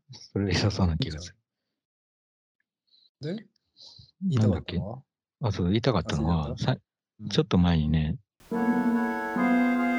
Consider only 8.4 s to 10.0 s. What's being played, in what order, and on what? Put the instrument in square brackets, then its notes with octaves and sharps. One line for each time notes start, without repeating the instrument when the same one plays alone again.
[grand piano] A#3 [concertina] E4 A4 C#5 F#5
[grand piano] B3
A#3
[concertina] E4 A4 C#5 F#5
[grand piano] B3 [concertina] F4 G#4 C5 F5
[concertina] F4 G#4 C5 F5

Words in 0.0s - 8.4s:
それ良さそうな気がする。でなんだっけ？痛かったのは？あ、そう、痛かったのは、さちょっと前にね、